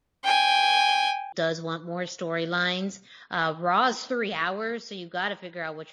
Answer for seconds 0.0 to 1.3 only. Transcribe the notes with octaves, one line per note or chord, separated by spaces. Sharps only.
G5 G#5